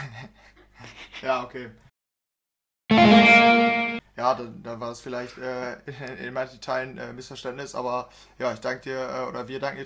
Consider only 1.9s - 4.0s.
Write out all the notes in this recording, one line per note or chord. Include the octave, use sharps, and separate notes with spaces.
A3
F4
G#3
A#3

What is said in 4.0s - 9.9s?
Ja, dann, dann war es vielleicht äh, in manchen Teilen äh, Missverständnis, aber ja, ich danke dir äh, oder wir danken dir